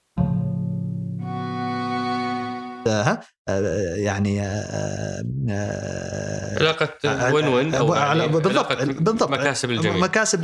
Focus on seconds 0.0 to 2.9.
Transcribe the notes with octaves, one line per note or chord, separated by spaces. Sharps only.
A2 C#3 F3
B3 F#4